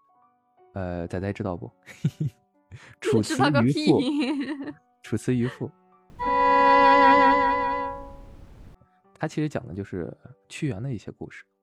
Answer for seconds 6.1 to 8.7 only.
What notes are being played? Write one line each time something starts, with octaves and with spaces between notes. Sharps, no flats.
C#4 B4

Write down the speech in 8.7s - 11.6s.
他其实讲的就是屈原的一些故事